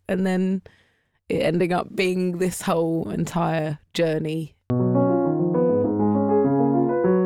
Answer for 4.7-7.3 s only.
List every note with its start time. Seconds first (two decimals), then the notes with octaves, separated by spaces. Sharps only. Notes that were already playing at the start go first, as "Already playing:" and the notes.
Already playing: B2
4.79 F#3
4.95 C#4
5.09 F4
5.24 D#3
5.39 F3
5.54 B3
5.69 G#2
5.84 G#2
5.99 G#3
6.14 C#4
6.29 G#4
6.44 C#3
6.59 A#3
6.74 F4
6.89 B4
7.04 F#3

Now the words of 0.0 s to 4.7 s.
And then it ending up being this whole entire journey.